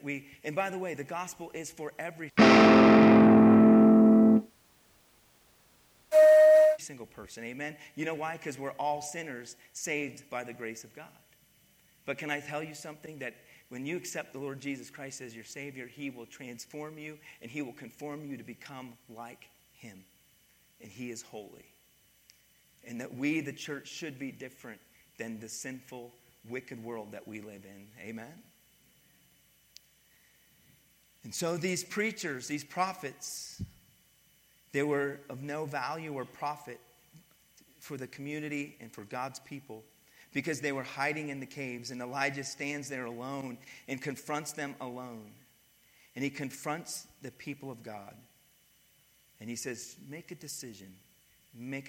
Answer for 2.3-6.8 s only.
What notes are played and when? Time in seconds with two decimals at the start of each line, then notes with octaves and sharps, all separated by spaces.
2.39 A3 C4 E4 G4
6.13 D#5